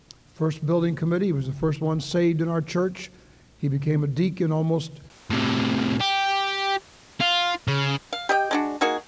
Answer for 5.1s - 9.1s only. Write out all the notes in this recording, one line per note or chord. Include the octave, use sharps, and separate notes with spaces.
A2 C3
G4
F4
C#3
F5
G4 D#5 G5
G#3 D4 F#4
A#3 D#4 F#4 G#4